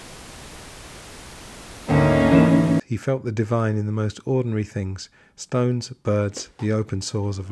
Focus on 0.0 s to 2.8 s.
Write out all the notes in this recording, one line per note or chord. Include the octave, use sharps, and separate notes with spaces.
G#1 D2 A#3 C#4 D#4
E3 E7